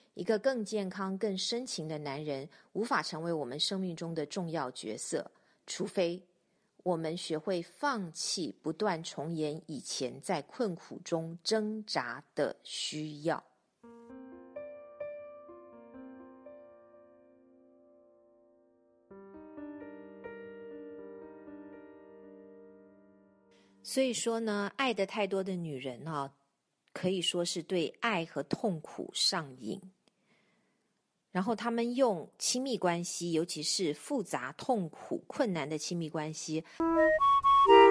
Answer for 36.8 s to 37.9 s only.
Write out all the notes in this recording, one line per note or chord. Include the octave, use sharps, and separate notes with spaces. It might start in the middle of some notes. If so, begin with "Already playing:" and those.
Already playing: E4
D#5
C#6
C#6
E4 G4 A#4 A#5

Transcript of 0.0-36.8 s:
一个更健康、更深情的男人无法成为我们生命中的重要角色，除非我们学会放弃不断重演以前在困苦中挣扎的需要。所以说呢，爱的太多的女人啊，可以说是对爱和痛苦上瘾。然后他们用亲密关系，尤其是复杂、痛苦、困难的亲密关系，